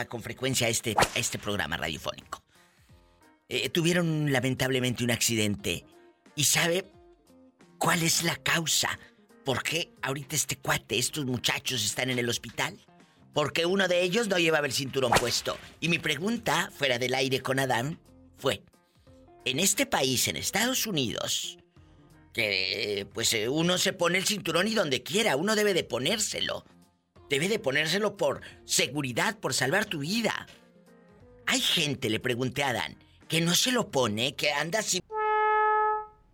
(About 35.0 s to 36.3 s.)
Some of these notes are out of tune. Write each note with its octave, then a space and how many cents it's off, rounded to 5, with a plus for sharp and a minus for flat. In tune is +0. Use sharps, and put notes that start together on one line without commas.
A4 -45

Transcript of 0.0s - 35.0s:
con frecuencia a este, a este programa radiofónico. Eh, tuvieron lamentablemente un accidente y sabe cuál es la causa. ¿Por qué ahorita este cuate, estos muchachos están en el hospital? Porque uno de ellos no llevaba el cinturón puesto. Y mi pregunta, fuera del aire con Adán, fue, en este país, en Estados Unidos, que pues eh, uno se pone el cinturón y donde quiera, uno debe de ponérselo. Debe de ponérselo por seguridad, por salvar tu vida. Hay gente, le pregunté a Adán, que no se lo pone, que anda así